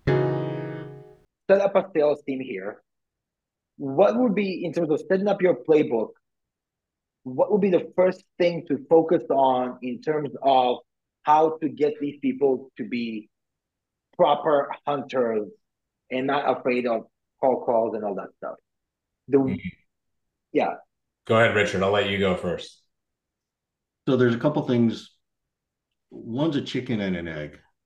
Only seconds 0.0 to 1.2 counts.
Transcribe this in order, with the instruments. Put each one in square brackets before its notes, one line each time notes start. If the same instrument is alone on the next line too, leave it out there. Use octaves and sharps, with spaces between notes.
[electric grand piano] A#2 E3 D#4 [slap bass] C#3 [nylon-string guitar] F#4 G#4 D#5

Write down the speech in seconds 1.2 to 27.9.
set up a sales team here? What would be in terms of setting up your playbook? What would be the first thing to focus on in terms of how to get these people to be proper hunters and not afraid of call calls and all that stuff. The mm-hmm. yeah. Go ahead, Richard. I'll let you go first. So there's a couple things. One's a chicken and an egg,